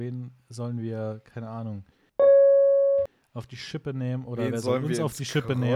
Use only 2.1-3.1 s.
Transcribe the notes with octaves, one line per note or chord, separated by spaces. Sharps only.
C#5